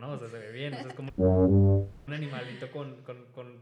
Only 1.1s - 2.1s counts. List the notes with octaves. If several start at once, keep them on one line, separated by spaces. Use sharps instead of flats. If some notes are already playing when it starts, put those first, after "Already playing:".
F#2
G2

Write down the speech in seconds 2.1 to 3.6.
un animalito con, con, con